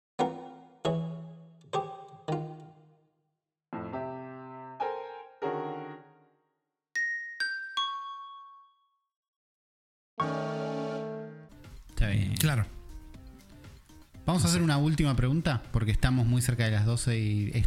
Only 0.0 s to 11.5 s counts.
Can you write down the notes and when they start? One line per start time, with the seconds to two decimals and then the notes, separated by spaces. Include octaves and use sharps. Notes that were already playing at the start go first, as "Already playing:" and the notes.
0.19 B3 C4 F4 A#4
0.85 E3 G#4 C#5 E5
1.73 G4 G#4 C5
2.28 D#3 F4
3.73 F2 A2
3.92 C3 G4 E5
4.80 A4 A#4 C5 G5 G#5
5.42 D3 D#3 C#4 F#4 G#4 A#4
6.96 A#6
7.40 G6
7.77 C#6
10.20 D#3 A3 C#4 D5 C#6 F6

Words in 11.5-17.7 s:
Está bien. Claro. Vamos a hacer una última pregunta porque estamos muy cerca de las 12 y es